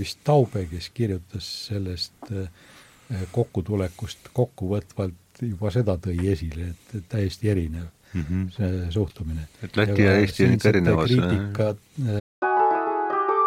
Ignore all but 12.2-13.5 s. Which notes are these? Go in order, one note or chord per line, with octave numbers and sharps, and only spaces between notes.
F#4 D#5 G#5 B5
A4 B5
E4 D#5
G#4
G4 D#5
G4 A4 D6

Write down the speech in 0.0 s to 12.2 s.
vist Taube, kes kirjutas sellest kokkutulekust kokkuvõtvalt juba seda tõi esile, et täiesti erinev mm -hmm. see suhtumine. et Läti ja, ja Eesti on ikka erinevas. kriitika,